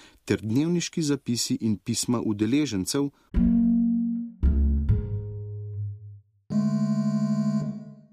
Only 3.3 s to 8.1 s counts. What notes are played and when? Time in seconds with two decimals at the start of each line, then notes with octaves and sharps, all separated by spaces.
3.34 F#3 A#3
4.43 C#2 A3
4.89 G#2
6.50 D3 G#3 A3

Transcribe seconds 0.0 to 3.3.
ter dnevniški zapisi in pisma udeležencev